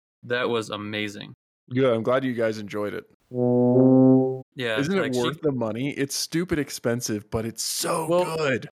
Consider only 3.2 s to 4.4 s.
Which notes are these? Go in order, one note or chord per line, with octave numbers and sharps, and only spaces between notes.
B2
C3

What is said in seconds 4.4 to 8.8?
Yeah. Isn't like it she- worth the money? It's stupid expensive, but it's so Well- good.